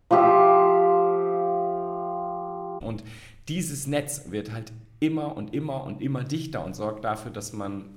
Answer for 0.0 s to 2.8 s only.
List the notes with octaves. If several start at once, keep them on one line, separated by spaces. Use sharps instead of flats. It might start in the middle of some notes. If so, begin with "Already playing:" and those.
F3 F4 G4 E5